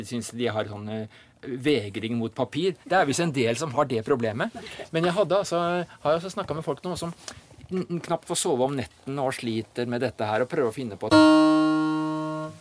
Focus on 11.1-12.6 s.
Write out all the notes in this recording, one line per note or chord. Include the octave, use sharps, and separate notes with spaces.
D#3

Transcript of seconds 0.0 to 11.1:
De syns de har sånn eh, vegring mot papir. Det er visst en del som har det problemet. Men jeg hadde altså, har også snakka med folk nå som knapt får sove om netten og sliter med dette her og prøver å finne på